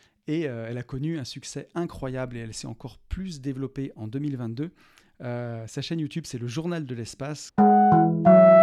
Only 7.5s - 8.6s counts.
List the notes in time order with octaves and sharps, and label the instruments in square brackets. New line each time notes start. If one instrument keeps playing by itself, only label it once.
[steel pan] G#3 [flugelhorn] F#5
[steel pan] E3
[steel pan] F#3 [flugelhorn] E5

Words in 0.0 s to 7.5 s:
et euh, elle a connu un succès incroyable et elle s'est encore plus développée en 2022. Euh, sa chaîne YouTube, c'est le Journal de l'espace.